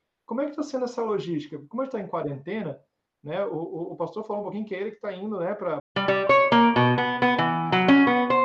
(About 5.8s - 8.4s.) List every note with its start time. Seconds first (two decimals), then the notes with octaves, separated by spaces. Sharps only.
5.96 G3
6.08 G3
6.29 C#5
6.52 A#3
6.76 B2
6.98 B3
7.22 B3
7.38 E3
7.72 F#3
7.88 C#4
8.07 B3
8.30 C5